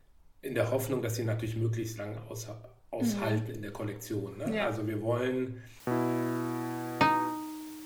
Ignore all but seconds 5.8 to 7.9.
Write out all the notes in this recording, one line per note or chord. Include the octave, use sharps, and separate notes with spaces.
B2 E4
D#4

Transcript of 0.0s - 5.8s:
in der Hoffnung, dass sie natürlich möglichst lang aus, aushalten mhm. in der Kollektion. Ne? Ja. Also wir wollen,